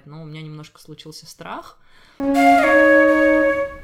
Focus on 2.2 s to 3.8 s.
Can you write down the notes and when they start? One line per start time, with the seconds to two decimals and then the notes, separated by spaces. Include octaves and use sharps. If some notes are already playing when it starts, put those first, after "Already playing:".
Already playing: C#4
2.35 F5
2.59 D#5
2.64 D#4 C#5
3.08 C#5